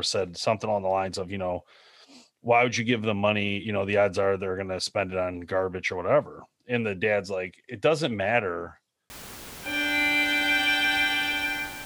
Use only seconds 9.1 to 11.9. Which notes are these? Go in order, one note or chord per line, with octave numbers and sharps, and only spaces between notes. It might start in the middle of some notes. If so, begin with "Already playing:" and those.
D4 G5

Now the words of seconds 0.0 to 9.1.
said something on the lines of, you know, why would you give them money? You know, the odds are they're going to spend it on garbage or whatever. And the dad's like, it doesn't matter